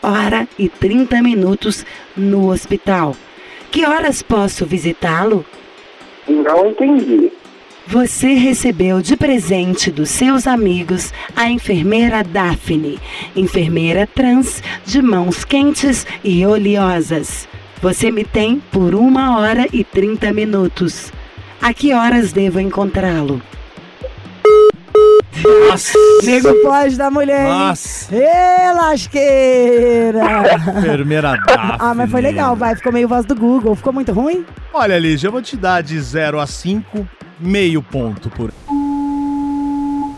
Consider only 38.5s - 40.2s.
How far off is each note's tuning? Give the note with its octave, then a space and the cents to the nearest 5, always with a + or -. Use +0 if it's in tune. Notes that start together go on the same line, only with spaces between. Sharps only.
C#4 +45